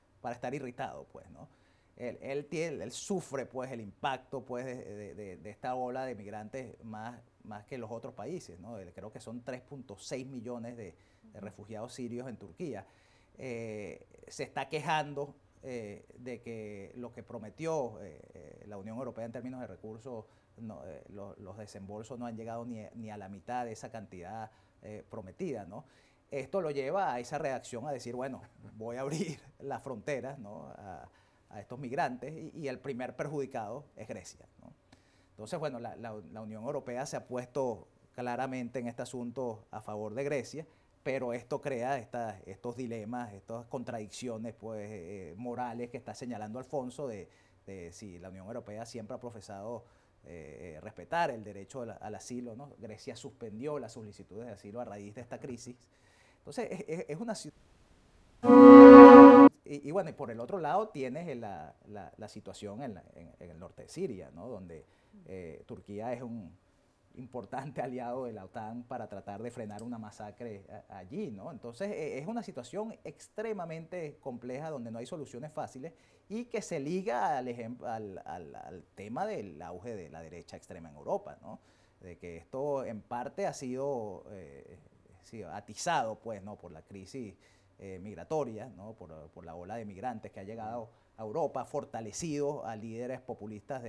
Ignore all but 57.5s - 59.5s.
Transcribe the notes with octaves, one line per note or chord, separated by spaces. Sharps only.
B3 C#4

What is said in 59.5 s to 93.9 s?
Y, bueno, y por el otro lado tienes la, la, situación en, el norte de Siria, ¿no? donde eh, Turquía es un importante aliado de la OTAN para tratar de frenar una masacre allí, ¿no? Entonces e, es una situación extremadamente compleja donde no hay soluciones fáciles y que se liga al, al, al, tema del auge de la derecha extrema en Europa, ¿no? de que esto en parte ha sido, eh, atizado pues, ¿no? por la crisis eh, migratoria, ¿no? por, la ola de migrantes que ha llegado a Europa, fortalecido a líderes populistas de